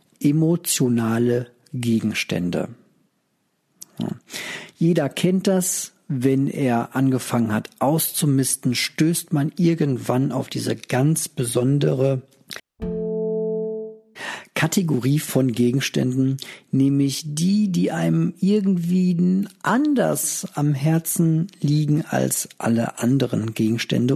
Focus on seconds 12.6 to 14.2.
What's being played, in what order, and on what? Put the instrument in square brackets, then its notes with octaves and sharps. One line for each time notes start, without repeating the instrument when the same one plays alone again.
[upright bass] F3 [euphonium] A3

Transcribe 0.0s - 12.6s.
emotionale Gegenstände. Ja. Jeder kennt das. Wenn er angefangen hat auszumisten, stößt man irgendwann auf diese ganz besondere